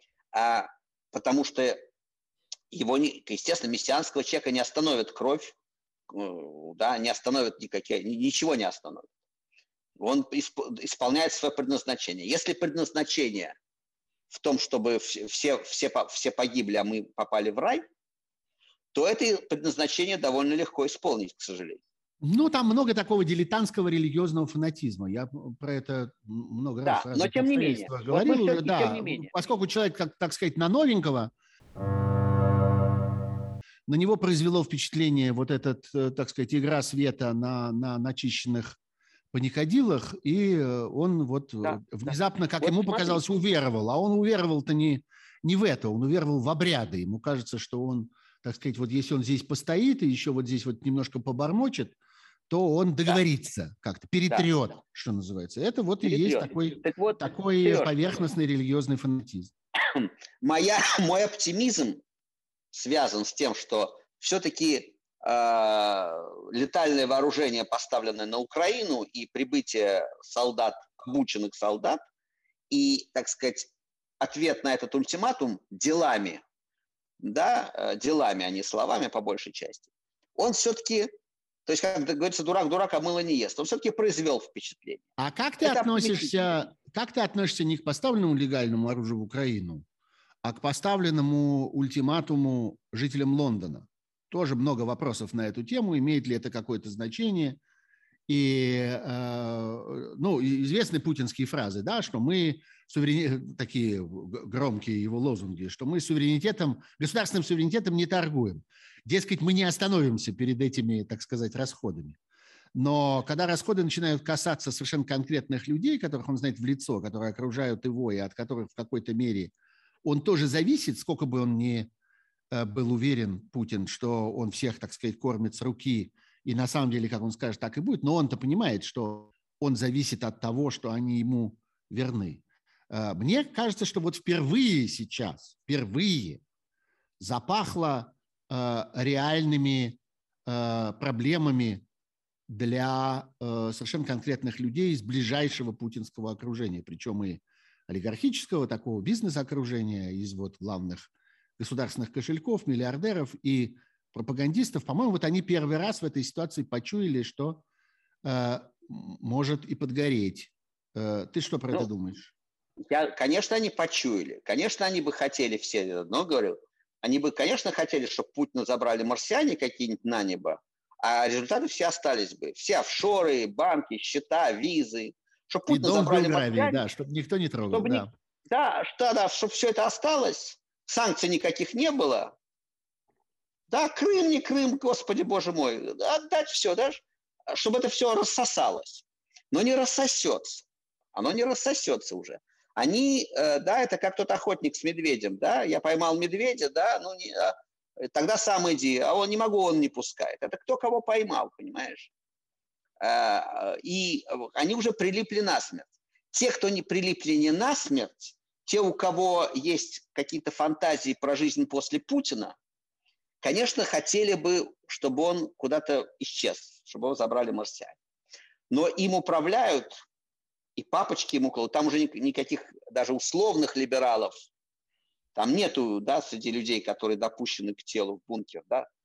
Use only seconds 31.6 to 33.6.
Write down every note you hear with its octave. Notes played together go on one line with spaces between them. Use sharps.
G2 B2